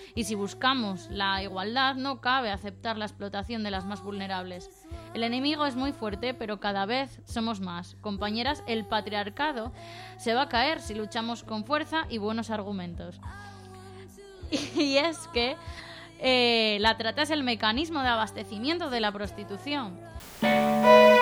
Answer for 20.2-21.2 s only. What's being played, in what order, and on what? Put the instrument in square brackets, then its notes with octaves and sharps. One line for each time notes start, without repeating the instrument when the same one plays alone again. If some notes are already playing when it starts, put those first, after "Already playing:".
[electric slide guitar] A3 D5 F#5
[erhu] B4 [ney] D#5